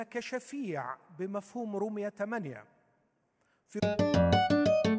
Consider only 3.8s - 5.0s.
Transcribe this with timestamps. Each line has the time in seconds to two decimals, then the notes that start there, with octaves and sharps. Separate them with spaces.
3.82 G#3
3.99 D4
4.14 F2
4.32 F#5
4.50 D4
4.66 D#5
4.84 A3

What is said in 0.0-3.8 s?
كشفيع بمفهوم رومية 8 في